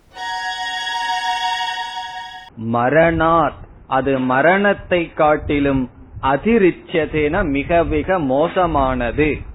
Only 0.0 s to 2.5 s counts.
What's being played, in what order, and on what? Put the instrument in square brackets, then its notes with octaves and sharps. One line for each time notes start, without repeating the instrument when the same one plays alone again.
[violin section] F#5 A#5 G#6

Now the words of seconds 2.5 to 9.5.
மரணாத். அது மரணத்தை காட்டிலும் அதிரிச்சதேன மிக மிக மோசமானது.